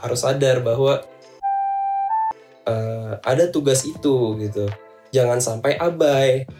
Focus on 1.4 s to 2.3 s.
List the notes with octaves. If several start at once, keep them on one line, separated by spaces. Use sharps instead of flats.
G5
A5